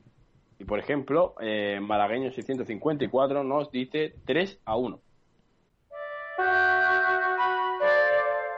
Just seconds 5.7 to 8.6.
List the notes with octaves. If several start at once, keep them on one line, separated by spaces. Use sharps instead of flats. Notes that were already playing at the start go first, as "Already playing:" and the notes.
D5 E5
F#4 G4 E5 G6
B5
A4 C5 D5 F5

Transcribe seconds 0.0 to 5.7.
Y por ejemplo, eh, Malagueño 654 nos dice 3-1.